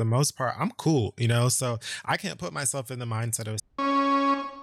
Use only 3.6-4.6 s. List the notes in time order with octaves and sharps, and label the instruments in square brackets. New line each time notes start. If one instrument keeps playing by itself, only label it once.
[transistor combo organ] C#4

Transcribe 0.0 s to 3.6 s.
most part, I'm cool, you know. So I can't put myself in the mindset of